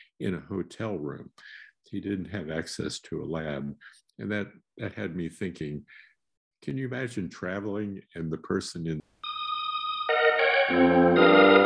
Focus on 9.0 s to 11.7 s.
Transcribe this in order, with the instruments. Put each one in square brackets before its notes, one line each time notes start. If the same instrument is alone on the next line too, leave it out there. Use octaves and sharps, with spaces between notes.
[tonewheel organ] D#6
A#4 D#5 F#5
C#5 F#5 G5
[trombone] F2 [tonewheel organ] C4
[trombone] G2 [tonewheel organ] A#4 F5 D#6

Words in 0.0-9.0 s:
in a hotel room he didn't have access to a lab. And that, that had me thinking can you imagine traveling and the person in